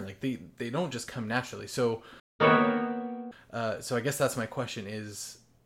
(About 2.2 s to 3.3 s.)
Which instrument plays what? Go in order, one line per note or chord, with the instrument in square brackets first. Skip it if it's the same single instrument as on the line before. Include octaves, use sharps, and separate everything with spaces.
[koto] A#3 B3 F#4 C#5 E5 G5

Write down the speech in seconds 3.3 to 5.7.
uh, so I guess that's my question is